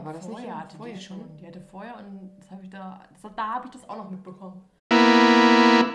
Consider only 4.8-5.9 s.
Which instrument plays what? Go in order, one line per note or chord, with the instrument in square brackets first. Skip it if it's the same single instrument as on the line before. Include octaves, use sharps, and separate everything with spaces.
[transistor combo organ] A#3 B3 E4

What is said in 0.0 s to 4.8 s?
War das nicht vorher im- hatte vorher die schon. schon? Die hatte vorher und das habe ich da, das, da habe ich das auch noch mitbekommen.